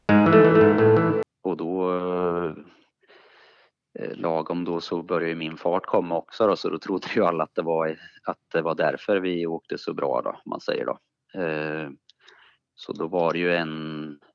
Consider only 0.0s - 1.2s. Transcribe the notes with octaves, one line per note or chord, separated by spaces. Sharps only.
G#2 G#3
E3
A3
E3
A3
G#2
A2 A3
E3